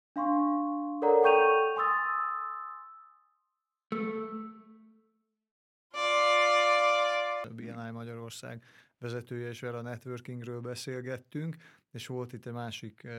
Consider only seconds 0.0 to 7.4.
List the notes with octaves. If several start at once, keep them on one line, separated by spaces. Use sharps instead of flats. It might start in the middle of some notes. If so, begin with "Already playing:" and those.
D4 F5 C6 C#6
A4 A#4 C#5 D5 F#5 A#5
A4 G5 C#6 G6 D#7 F7
G#5 C6 D#6 E6 A6
A3
F4 D5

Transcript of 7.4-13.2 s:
BNI Magyarország vezetője, és vele a networkingről beszélgettünk, és volt itt egy másik